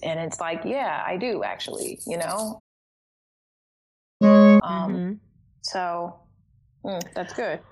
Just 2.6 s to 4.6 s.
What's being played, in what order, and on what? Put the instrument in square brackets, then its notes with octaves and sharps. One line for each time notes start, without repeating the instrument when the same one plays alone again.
[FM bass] G#3 [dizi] C#5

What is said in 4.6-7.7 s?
Um, mm-hmm. So Mm, that's good.